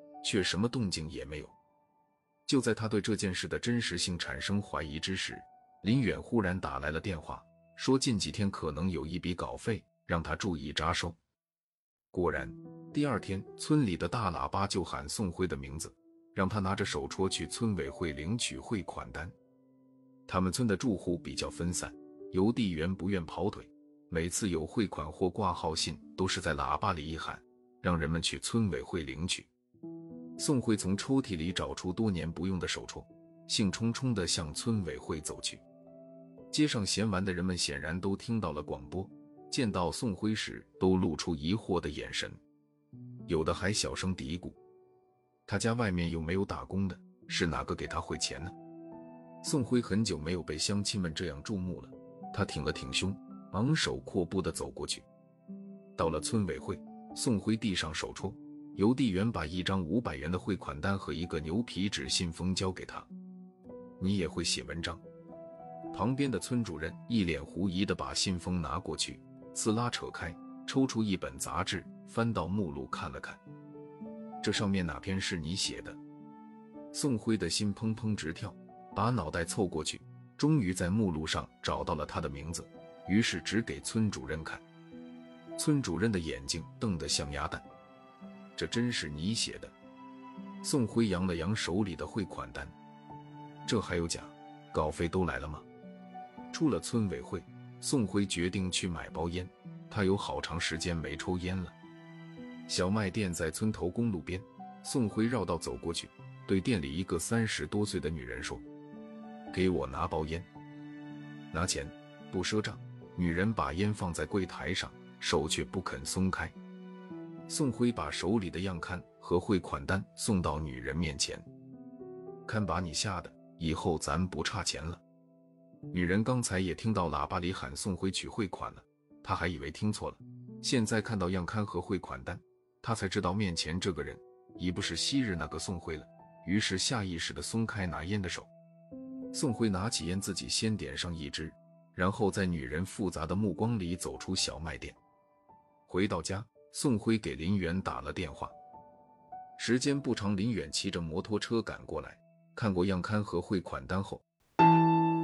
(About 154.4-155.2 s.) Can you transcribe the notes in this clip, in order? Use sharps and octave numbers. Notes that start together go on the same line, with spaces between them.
E3 A5